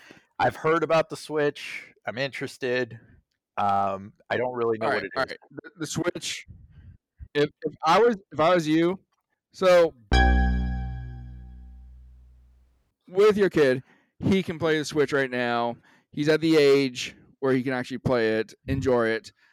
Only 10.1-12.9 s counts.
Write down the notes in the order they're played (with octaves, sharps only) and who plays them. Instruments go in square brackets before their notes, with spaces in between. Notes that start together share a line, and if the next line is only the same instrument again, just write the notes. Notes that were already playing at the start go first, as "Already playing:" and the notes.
[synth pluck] B1 G5 G#6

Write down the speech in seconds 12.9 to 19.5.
with your kid, he can play the Switch right now. He's at the age where he can actually play it, enjoy it.